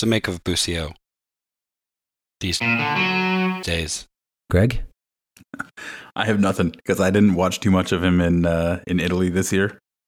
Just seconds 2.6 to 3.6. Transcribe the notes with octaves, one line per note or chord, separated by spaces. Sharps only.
A#2
D3
F#3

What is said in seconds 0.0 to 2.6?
to make of Busio these